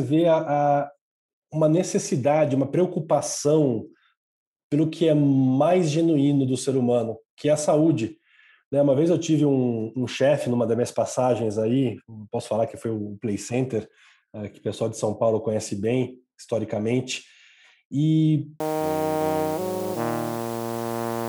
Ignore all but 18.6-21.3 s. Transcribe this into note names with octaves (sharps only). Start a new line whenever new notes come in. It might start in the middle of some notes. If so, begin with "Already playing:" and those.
Already playing: D#3
F#2
F#2
G#2 F#3
A#2 D#3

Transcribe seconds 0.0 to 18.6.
vê a, a, uma necessidade, uma preocupação pelo que é mais genuíno do ser humano, que é a saúde. Né? Uma vez eu tive um, um chefe numa das minhas passagens aí, posso falar que foi o Play Center, que o pessoal de São Paulo conhece bem, historicamente, e,